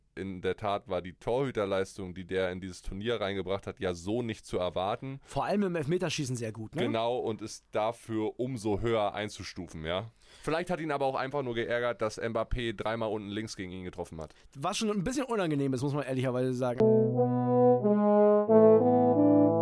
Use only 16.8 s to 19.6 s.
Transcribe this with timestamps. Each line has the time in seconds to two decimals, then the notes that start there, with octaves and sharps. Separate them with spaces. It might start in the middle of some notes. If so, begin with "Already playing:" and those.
Already playing: B2 A3
17.15 B3
17.81 G#3
18.48 A2 E3 A3
18.81 B3
19.15 D4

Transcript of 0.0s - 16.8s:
in der Tat war die Torhüterleistung, die der in dieses Turnier reingebracht hat, ja so nicht zu erwarten. Vor allem im Elfmeterschießen sehr gut, ne? Genau, und ist dafür umso höher einzustufen, ja. Vielleicht hat ihn aber auch einfach nur geärgert, dass Mbappé dreimal unten links gegen ihn getroffen hat. Was schon ein bisschen unangenehm ist, muss man ehrlicherweise sagen.